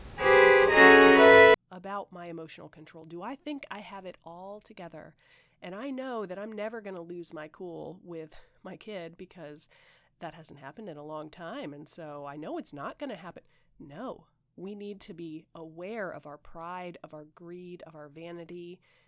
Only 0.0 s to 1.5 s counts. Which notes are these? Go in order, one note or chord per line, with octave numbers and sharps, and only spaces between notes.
G4 G#4 B4 C5
C#4 F#4 G#4 A4 D#5 A#5
A4 B4 E5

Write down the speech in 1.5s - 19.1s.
about my emotional control? Do I think I have it all together? And I know that I'm never going to lose my cool with my kid because that hasn't happened in a long time. And so I know it's not going to happen. No, we need to be aware of our pride, of our greed, of our vanity,